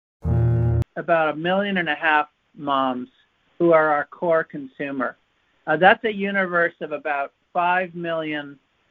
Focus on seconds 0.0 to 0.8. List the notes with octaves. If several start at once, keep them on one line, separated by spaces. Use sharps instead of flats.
E2 A#2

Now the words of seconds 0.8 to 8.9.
about a million and a half moms who are our core consumer. Uh, that's a universe of about 5 million